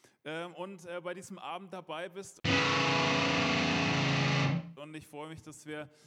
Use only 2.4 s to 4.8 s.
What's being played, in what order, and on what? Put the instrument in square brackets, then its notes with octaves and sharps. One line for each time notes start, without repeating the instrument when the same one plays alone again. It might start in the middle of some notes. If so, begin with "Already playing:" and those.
[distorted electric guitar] C#3 E3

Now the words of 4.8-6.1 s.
Und ich freue mich, dass wir ein